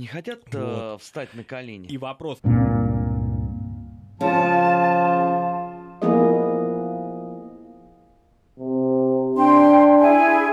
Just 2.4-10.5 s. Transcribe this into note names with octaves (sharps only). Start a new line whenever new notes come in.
C#2 G2 A#2 C4
C#3 F3 F4 A5
F3 A#3 B3 E4 G#4 D#5
C3
D4 G5 C6
E4 G#4 G#5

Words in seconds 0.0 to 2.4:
не хотят э, вот. встать на колени? И вопрос